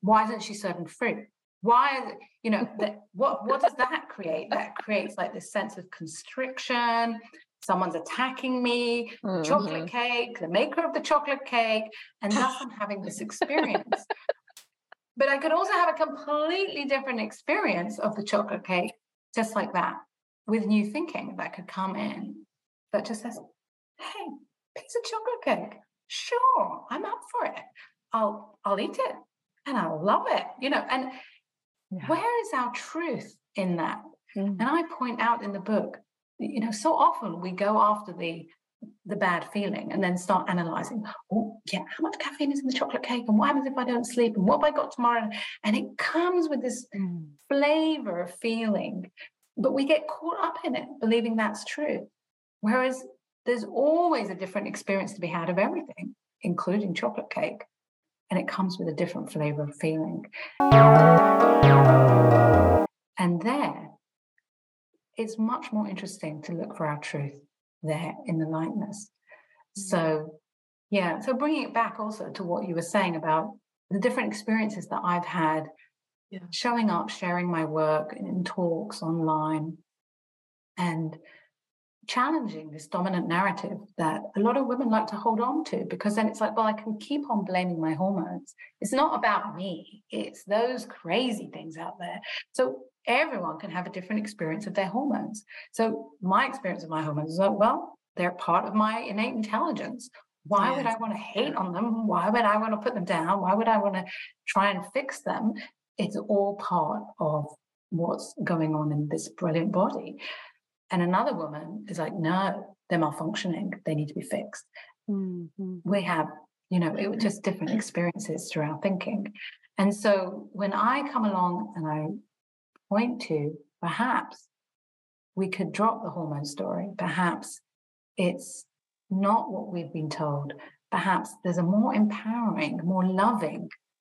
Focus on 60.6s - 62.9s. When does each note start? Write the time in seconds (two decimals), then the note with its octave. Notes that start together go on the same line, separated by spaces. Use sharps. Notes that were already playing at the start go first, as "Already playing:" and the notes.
Already playing: C#4 F#4
60.72 C#3 A3
60.83 D3
60.95 D#3 C#4 F#4
61.06 E3
61.17 G3
61.40 A#3 D#4
61.63 C#3 G3
61.85 C3 A#3 D#4
62.08 B2 G3
62.30 A#2 A#3 D#4
62.53 F2 G3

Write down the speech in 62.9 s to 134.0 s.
And there, it's much more interesting to look for our truth there in the likeness. Mm-hmm. So, yeah, so bringing it back also to what you were saying about the different experiences that I've had yeah. showing up, sharing my work in talks online, and challenging this dominant narrative that a lot of women like to hold on to because then it's like, well, I can keep on blaming my hormones. It's not about me, it's those crazy things out there. So everyone can have a different experience of their hormones. So my experience of my hormones is like, well, they're part of my innate intelligence. Why yes. would I want to hate on them? Why would I want to put them down? Why would I want to try and fix them? It's all part of what's going on in this brilliant body. And another woman is like, no, they're malfunctioning. They need to be fixed. Mm-hmm. We have, you know, it was just different experiences through our thinking. And so when I come along and I point to perhaps we could drop the hormone story, perhaps it's not what we've been told. Perhaps there's a more empowering, more loving